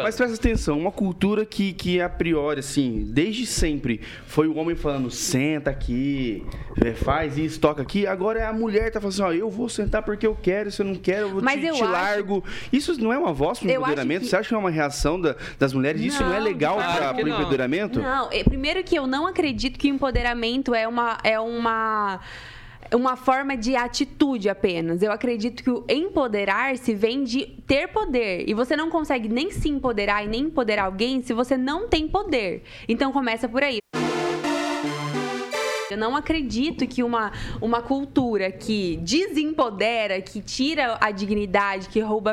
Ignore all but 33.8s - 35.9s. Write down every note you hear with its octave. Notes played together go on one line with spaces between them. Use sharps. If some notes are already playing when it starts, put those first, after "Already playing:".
D#3 B3 F4 A4
D4 F4 E5 A#5
D3 C6
B3 G4
A4 C5 D5 B6 D7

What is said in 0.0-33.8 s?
Mas presta atenção, uma cultura que, que a priori, assim, desde sempre, foi o homem falando, senta aqui, é, faz isso, toca aqui. Agora é a mulher tá falando assim, ó, eu vou sentar porque eu quero, se eu não quero, eu vou Mas te, eu te acho- largo. Isso não é uma voz pro empoderamento? que- Você acha que é uma reação da- das mulheres? Isso não é Não, legal claro que pro não. empoderamento? Não, é, primeiro que eu não acredito que o empoderamento é uma é uma uma forma de atitude apenas. Eu acredito que o empoderar-se vem de ter poder. E você não consegue nem se empoderar e nem empoderar alguém se você não tem poder. Então começa por aí.